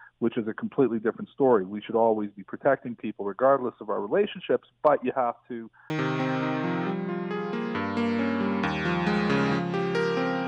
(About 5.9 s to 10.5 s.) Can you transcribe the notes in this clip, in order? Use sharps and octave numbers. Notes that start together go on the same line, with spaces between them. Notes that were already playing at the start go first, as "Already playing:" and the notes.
Already playing: D#3
C3
C4
D#4
F3
G3
F4
G#4
A#3
G2
A#3
C#4
G3
D#2
F3
G#3
C#3
F3
G4
A#4
C4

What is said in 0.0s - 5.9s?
which is a completely different story. We should always be protecting people regardless of our relationships, but you have to,